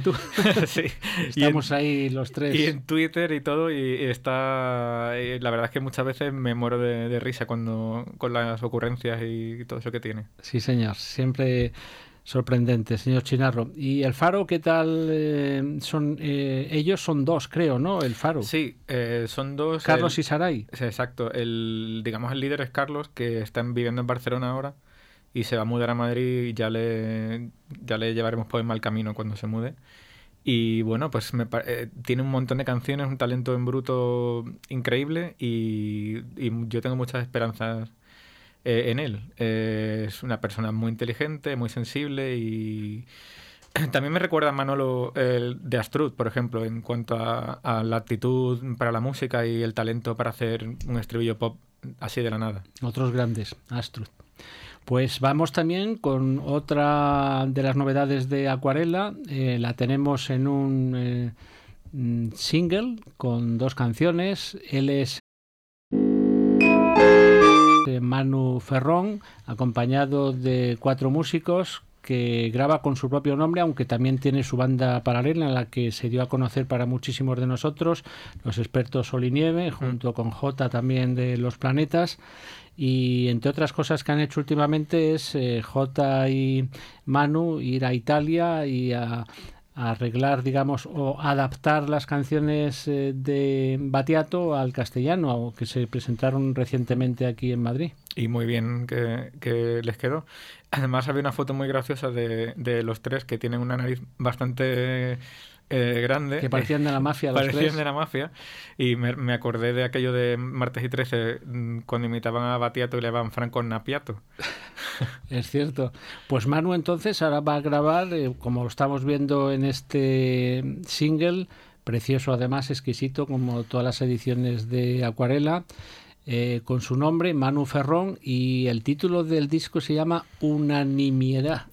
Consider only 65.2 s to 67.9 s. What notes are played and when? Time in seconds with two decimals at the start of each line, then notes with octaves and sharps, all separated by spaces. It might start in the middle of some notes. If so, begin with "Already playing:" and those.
65.92 G#1
66.61 E4 D#7
66.96 B1 G#4 C5 A5
67.41 D#3 D6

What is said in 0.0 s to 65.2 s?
tú. sí. Y Estamos en- ahí los tres. Y en Twitter y todo, y, y está. y la verdad es que muchas veces me muero de, de risa cuando con las ocurrencias y todo eso que tiene. Sí, señor. Siempre sorprendente, señor Chinarro. ¿Y el Faro qué tal? eh, son eh, Ellos son dos, creo, ¿no? El Faro. Sí, eh, son dos. Carlos el- y Saray. Exacto. El, digamos, el líder es Carlos, que está viviendo en Barcelona ahora y se va a mudar a Madrid y ya le, ya le llevaremos por el mal camino cuando se mude. Y bueno, pues me eh, tiene un montón de canciones, un talento en bruto increíble y, y yo tengo muchas esperanzas eh, en él. Eh, es una persona muy inteligente, muy sensible y también me recuerda a Manolo el de Astrud, por ejemplo, en cuanto a, a la actitud para la música y el talento para hacer un estribillo pop así de la nada. Otros grandes, Astrud. Pues vamos también con otra de las novedades de Acuarela. Eh, la tenemos en un eh, single con dos canciones. Él es